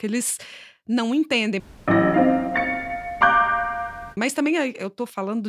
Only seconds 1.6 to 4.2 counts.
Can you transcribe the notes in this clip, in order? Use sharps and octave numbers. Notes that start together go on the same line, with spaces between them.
A1 E3 F#3 A#6
C4 D#4 F5
F5 A6 C#7
F5 A#5 D6 F#6 G6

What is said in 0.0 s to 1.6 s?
que eles não entendem.